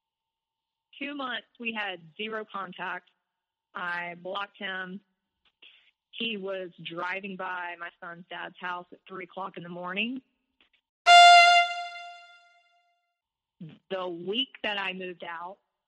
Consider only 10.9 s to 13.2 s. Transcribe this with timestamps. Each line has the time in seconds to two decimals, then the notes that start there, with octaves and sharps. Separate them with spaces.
11.07 F5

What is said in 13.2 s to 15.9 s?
The week that I moved out,